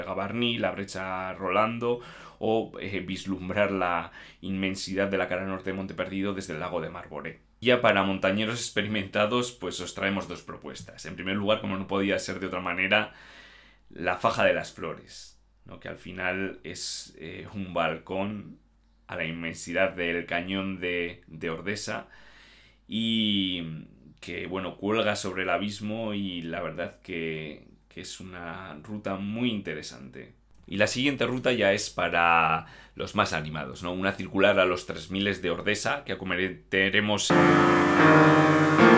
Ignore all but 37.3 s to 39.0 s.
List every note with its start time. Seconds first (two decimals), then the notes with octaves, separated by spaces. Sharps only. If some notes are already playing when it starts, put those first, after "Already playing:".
Already playing: G1 F2 D3 F3
37.96 G1 G2 D#3
38.78 A2 F3 A#3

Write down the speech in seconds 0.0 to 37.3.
de Gavarní, la brecha Rolando, o eh, vislumbrar la inmensidad de la cara norte de Monte Perdido desde el lago de Marboré. Ya para montañeros experimentados, pues os traemos dos propuestas. En primer lugar, como no podía ser de otra manera, la faja de las flores que al final es eh, un balcón a la inmensidad del cañón de, Ordesa y que bueno cuelga sobre el abismo y la verdad que, es una ruta muy interesante. Y la siguiente ruta ya es para los más animados, ¿no? Una circular a los 3000 de Ordesa que acometeremos